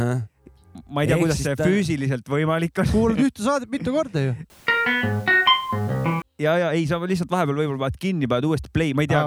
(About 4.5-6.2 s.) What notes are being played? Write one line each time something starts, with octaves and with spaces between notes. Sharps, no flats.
A#4
B3
G#2
F#4
C6
G#2
C2
E3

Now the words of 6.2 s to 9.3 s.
ja, ja ei, sa lihtsalt vahepeal võib-olla paned kinni, paned uuesti play, ma ei tea,